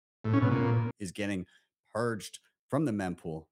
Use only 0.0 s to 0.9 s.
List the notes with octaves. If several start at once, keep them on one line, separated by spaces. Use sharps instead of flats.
A2
C#4
B2
A#2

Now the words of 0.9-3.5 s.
is getting purged from the mempool.